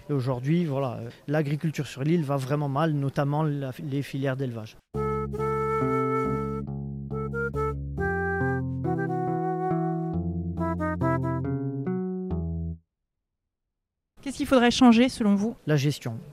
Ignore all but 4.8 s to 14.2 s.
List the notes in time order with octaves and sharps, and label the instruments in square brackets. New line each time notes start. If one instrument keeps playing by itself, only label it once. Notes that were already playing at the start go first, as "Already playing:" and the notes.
[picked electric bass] C#2 [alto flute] A4
[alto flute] G#4
[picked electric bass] C#2 [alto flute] A4
[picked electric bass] C3
C#2
C#2
[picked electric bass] C#2 [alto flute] A4
[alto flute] A#4
[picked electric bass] C#2 [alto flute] A4
[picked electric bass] F2 [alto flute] G4
[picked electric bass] C3
[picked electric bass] E3 [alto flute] F#4
[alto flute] G4
F#4
[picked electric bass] E3
E3
F2
[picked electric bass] F2 [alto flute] E4
[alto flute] D#4
[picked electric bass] C3 [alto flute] E4
[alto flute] E4
[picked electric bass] C#3
F#3
E2